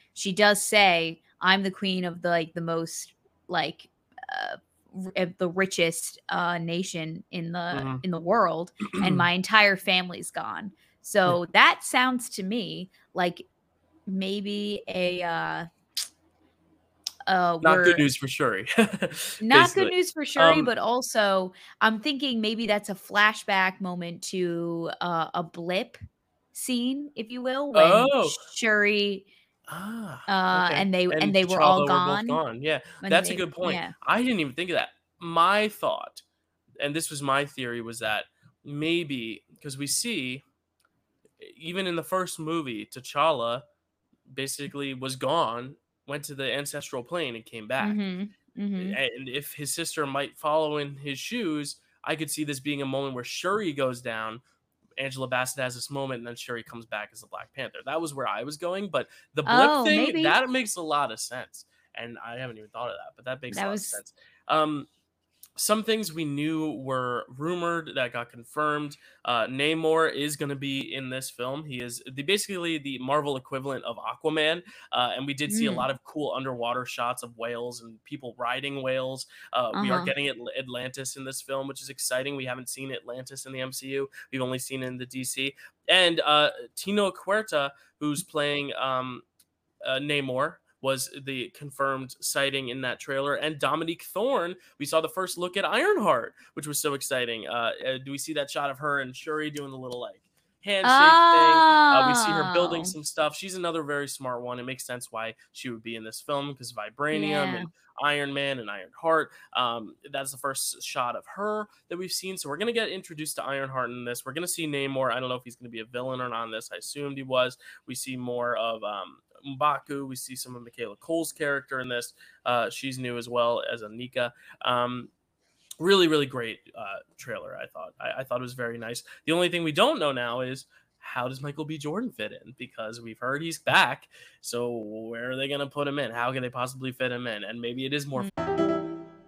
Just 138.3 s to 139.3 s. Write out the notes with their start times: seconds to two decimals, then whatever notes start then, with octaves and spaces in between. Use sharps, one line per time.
138.37 E2 E4
138.47 G4
138.58 E3 G3 E4
138.69 E4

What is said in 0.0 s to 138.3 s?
she does say, "I'm the queen of the like the most like." Uh, the richest uh, nation in the mm-hmm. in the world, and my entire family's gone. So that sounds to me like maybe a uh, uh not good news for Shuri. not good news for Shuri, um, but also I'm thinking maybe that's a flashback moment to uh, a blip scene, if you will, when oh. Shuri Ah, Uh, okay. and they and, they were all gone. both gone. Yeah, that's they- a good point. Yeah. I didn't even think of that. My thought, and this was my theory, was that maybe because we see, even in the first movie, T'Challa basically was gone, went to the ancestral plane, and came back. Mhm, mhm. And if his sister might follow in his shoes, I could see this being a moment where Shuri goes down. Angela Bassett has this moment, and then Shuri comes back as the Black Panther. That was where I was going, but the blip Oh, thing maybe. that makes a lot of sense, and I haven't even thought of that, but that makes That a lot was- of sense. Um, some things we knew were rumored that got confirmed. Uh, Namor is going to be in this film. He is the, basically the Marvel equivalent of Aquaman, uh, and we did see a Mm. lot of cool underwater shots of whales and people riding whales. Uh, We are Uh-huh. getting Atl- Atlantis in this film, which is exciting. We haven't seen Atlantis in the MCU. We've only seen it in the DC. And uh, Tenoch Huerta, who's playing um, uh, Namor, was the confirmed sighting in that trailer. And Dominique Thorne, we saw the first look at Ironheart, which was so exciting. Uh, uh, do we see that shot of her and Shuri doing the little like handshake thing? Uh, we see her building Oh. some stuff. She's another very smart one. It makes sense why she would be in this film because Vibranium Yeah. and Iron Man and Ironheart. Um, that's the first shot of her that we've seen. So we're gonna get introduced to Ironheart in this. We're gonna see Namor. I don't know if he's gonna be a villain or not in this. I assumed he was. We see more of um, M'Baku. We see some of Michaela Coel's character in this. Uh, she's new as well as Aneka. Um, really, really great uh, trailer. I thought. I, I thought it was very nice. The only thing we don't know now is how does Michael B. Jordan fit in? Because we've heard he's back. So where are they going to put him in? How can they possibly fit him in? And maybe it is more Mm.